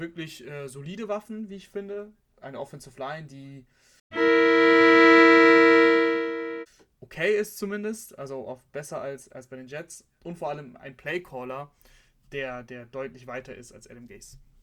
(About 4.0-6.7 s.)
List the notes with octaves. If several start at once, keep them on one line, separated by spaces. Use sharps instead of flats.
E4 A#4